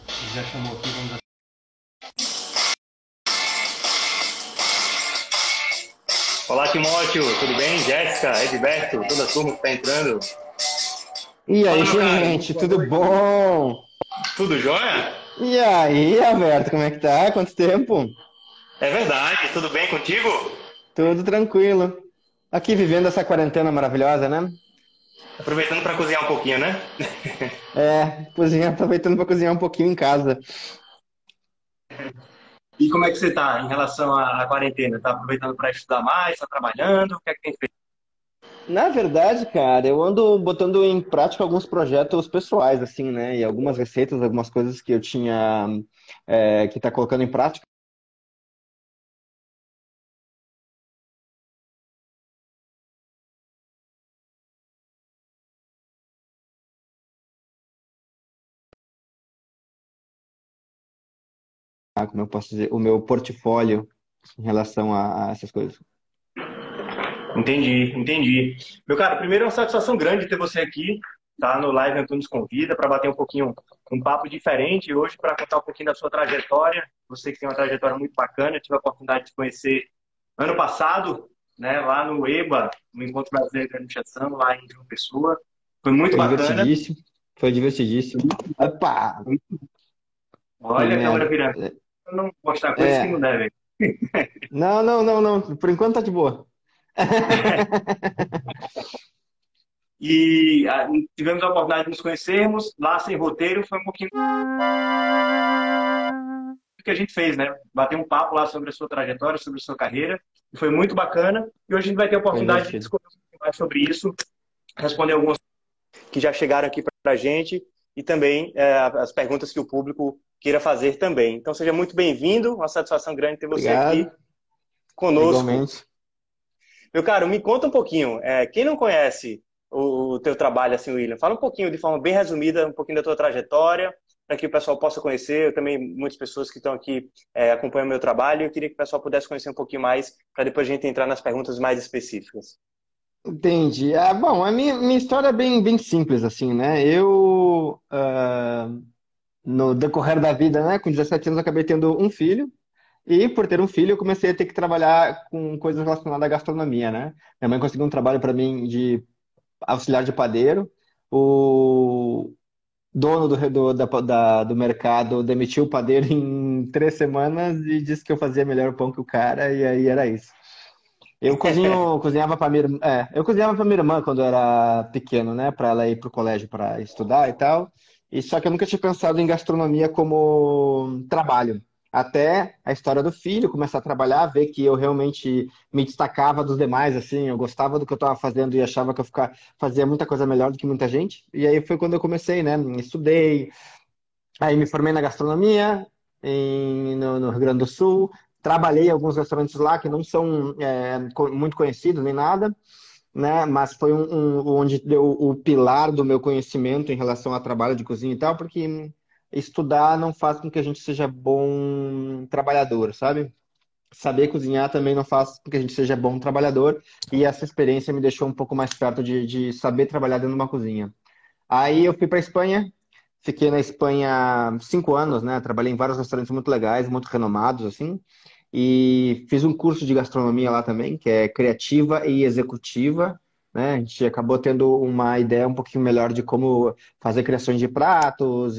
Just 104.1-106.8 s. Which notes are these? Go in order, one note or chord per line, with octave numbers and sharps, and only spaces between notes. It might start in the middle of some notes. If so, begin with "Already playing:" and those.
C4 G#4
D5 F5 B5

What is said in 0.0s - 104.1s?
já chamou aqui, vamos Olá, Timóteo, tudo bem? Jéssica, Edberto, toda a turma que está entrando. E aí, gente, tudo bom? Tudo jóia? E aí, Alberto, como é que tá? Quanto tempo? É verdade, tudo bem contigo? Tudo tranquilo. Aqui vivendo essa quarentena maravilhosa, né? Aproveitando para cozinhar um pouquinho, né? é, cozinhar, aproveitando para cozinhar um pouquinho em casa. E como é que você está em relação à quarentena? Está aproveitando para estudar mais? Está trabalhando? O que é que tem feito? Na verdade, cara, eu ando botando em prática alguns projetos pessoais, assim, né? E algumas receitas, algumas coisas que eu tinha é, que tá colocando em prática. Como eu posso dizer, o meu portfólio em relação a, a essas coisas. Entendi, entendi. Meu cara, primeiro é uma satisfação grande ter você aqui, tá? No Live Antunes Convida, para bater um pouquinho, um papo diferente hoje, para contar um pouquinho da sua trajetória. Você que tem uma trajetória muito bacana, tive a oportunidade de conhecer ano passado, né, lá no EBA, no Encontro Brasileiro de Administração, lá em João Pessoa. Foi muito Foi bacana. Divertidíssimo. Foi divertidíssimo. Opa! Olha a câmera virando. Não mostrar coisa é. que não deve. Não, não, não, não. Por enquanto tá de boa. e a, ah, tivemos a oportunidade de nos conhecermos lá sem roteiro, foi um pouquinho